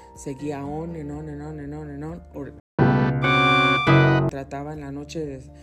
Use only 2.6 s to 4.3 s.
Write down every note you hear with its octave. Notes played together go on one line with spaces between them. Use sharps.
C#2 B2 G3 A3 B3
C4 C#4 F#4 F#5 D6
F#1 E4 B4 D#5 F#5 D#6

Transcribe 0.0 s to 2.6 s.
Seguía on, en on, en on, en on, on.